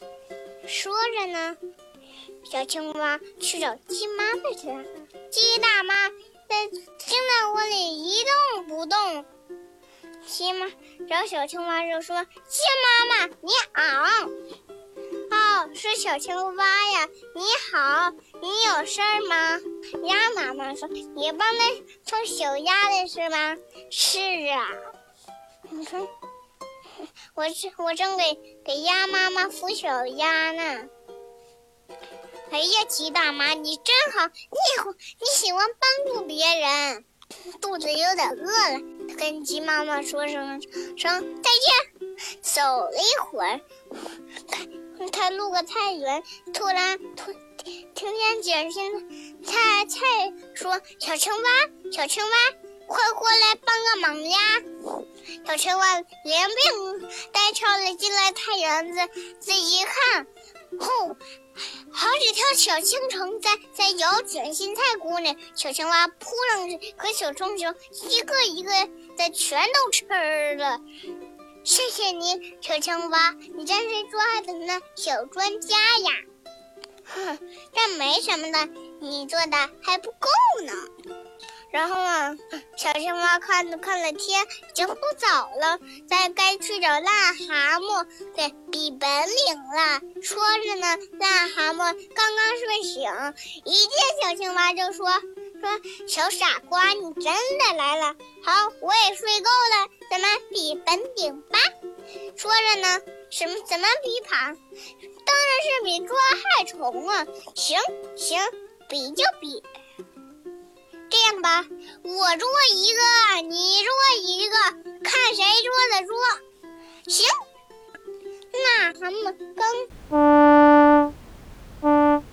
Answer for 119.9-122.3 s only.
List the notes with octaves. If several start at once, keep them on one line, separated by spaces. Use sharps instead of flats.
D4
D4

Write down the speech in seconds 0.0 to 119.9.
说着呢。”小青蛙去找鸡妈妈去了。鸡大妈在听在窝里一动不动。鸡妈找小青蛙就说：“鸡妈妈你好，哦，是小青蛙呀，你好，你有事儿吗？”鸭妈妈说：“你帮它孵小鸭的是吗？”“是啊。”你看：“我正我正给给鸭妈妈孵小鸭呢。”哎呀，鸡大妈，你真好！你你喜欢帮助别人。肚子有点饿了，跟鸡妈妈说声声再见。走了一会儿，他他路过菜园，突然突听见简心菜菜说：“小青蛙，小青蛙，快过来帮个忙呀！”小青蛙连病带跳的进了菜园子，仔细一看，吼！好几条小青虫在在咬卷心菜姑娘，小青蛙扑上去，可小虫球一个一个的全都吃了。谢谢你，小青蛙，你真是抓的那小专家呀！哼，这没什么的，你做的还不够呢。然后啊，小青蛙看看了天，已经不早了，在该去找癞蛤蟆对比本领了。说着呢，癞蛤蟆刚刚睡醒，一见小青蛙就说：“说小傻瓜，你真的来了。好，我也睡够了，咱们比本领吧。”说着呢，什么怎么比跑？当然是比抓害虫啊！行行，比就比。这样吧，我捉一个，你捉一个，看谁捉的多。行。那蛤蟆刚